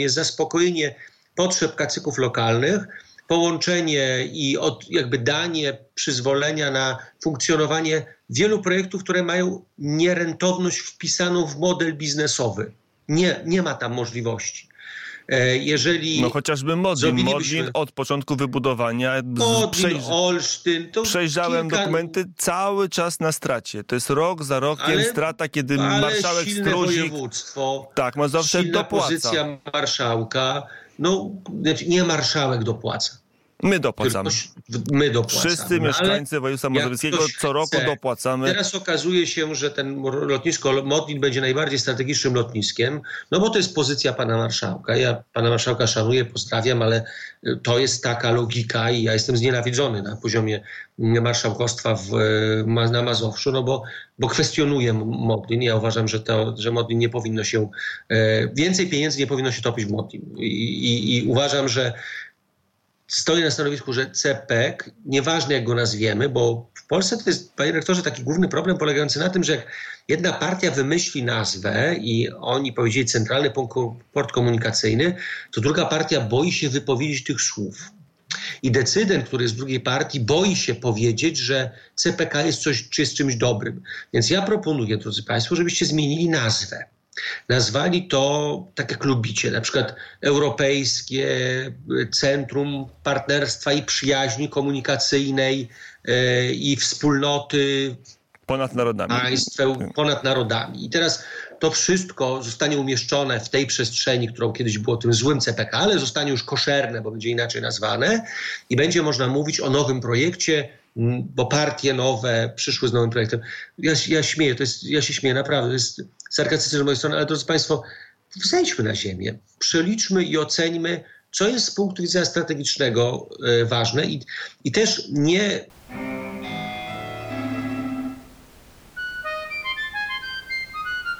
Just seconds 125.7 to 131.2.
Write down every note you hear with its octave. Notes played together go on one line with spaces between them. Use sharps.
G#2 C3 G3
G#2 E3 D#5 F#5
D2 A2 E5
C4 C#4
F#6
D#5
D7
C6
A6
G#5
C6
G6
C7
D#6
F#6
F6